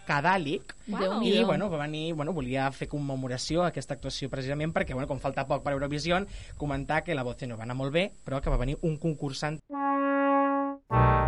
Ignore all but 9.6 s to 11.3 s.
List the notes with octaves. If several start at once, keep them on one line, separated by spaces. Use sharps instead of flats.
C#4
B1 B2 D#3 G3 A3